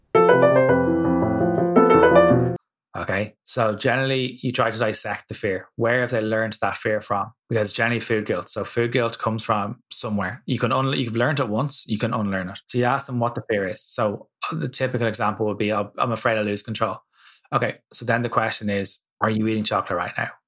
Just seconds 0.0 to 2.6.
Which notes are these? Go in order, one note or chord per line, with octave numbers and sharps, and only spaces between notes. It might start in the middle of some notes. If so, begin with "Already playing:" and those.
F3 A4
C3 B4
D5
C3
C5
F2 B4
E3
F2
A2
F3
F3
B3 A4
E2 A4
B4
F3 D5
B2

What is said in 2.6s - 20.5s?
Okay. So, generally, you try to dissect the fear. Where have they learned that fear from? Because generally, food guilt. So, food guilt comes from somewhere. You can un- you've learned it once, you can unlearn it. So, you ask them what the fear is. So, uh, the typical example would be I'm afraid I lose control. Okay. So, then the question is, are you eating chocolate right now?